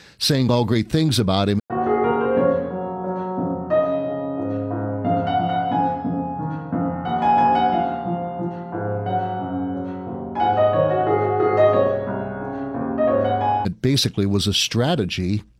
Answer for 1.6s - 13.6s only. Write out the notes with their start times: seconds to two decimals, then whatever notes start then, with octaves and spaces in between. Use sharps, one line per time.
1.70 D#2 F#4
1.87 G#4
2.04 D#2 A#4
2.21 C5
2.36 F2 C#5
2.70 F#3
3.04 F#3
3.37 F2
3.70 C#3 D#5
4.04 C#3
4.37 G#2
4.71 G#2
5.04 F2 F5
5.27 F#5
5.38 F3
5.49 F#5
5.71 F2 G#5
6.04 F2
6.38 D#3
6.72 F2
7.05 D#2 F#5
7.22 G#5
7.38 D#2 G#5
7.55 F#5
7.72 F3 F5
8.05 F3
8.39 F3
8.72 G#2
9.06 F#3 F#5
9.39 F#2
9.73 F#3
10.06 D#2
10.35 G#5
10.40 G#2 F#5
10.57 D#5
10.73 D#3 C#5
10.90 F#4
11.06 G#2 G#4
11.24 F#4
11.40 G#2 G#4
11.57 D#5
11.73 C2 C#5
12.07 C2
12.40 C#3
12.74 D#2
12.98 D#5
13.07 G#2 C#5
13.24 F#5
13.41 G#5